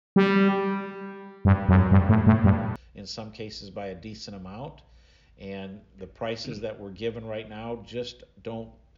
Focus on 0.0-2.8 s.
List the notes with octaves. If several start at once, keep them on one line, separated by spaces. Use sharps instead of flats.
G3
G2
F#2
G2
A2
A2
G2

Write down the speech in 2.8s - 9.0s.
in some cases by a decent amount. And the prices that we're given right now just don't